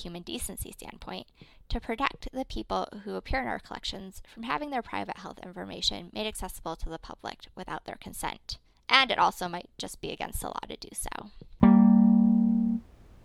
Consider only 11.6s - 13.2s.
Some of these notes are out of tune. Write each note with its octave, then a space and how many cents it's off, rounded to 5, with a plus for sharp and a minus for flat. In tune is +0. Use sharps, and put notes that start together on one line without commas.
G3 +0 A#3 -10